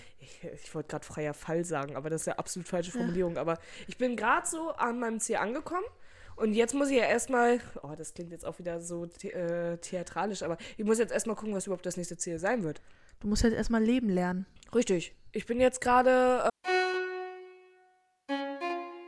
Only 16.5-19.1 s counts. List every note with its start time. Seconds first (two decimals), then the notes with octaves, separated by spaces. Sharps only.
16.65 F#4
18.29 C#4
18.61 F4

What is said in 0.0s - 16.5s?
ich, ich wollte gerade freier Fall sagen, aber das ist ja absolut falsche Formulierung, aber ich bin gerade so an meinem Ziel angekommen und jetzt muss ich ja erstmal, oh, das klingt jetzt auch wieder so the äh, theatralisch, aber ich muss jetzt erstmal gucken, was überhaupt das nächste Ziel sein wird. Du musst jetzt erstmal leben lernen. Richtig. Ich bin jetzt gerade,